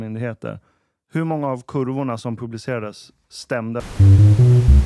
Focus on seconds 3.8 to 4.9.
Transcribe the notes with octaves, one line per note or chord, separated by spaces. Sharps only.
G2
G#2
B2
C#2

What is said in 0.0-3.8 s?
myndigheter. Hur många av kurvorna som publicerades stämde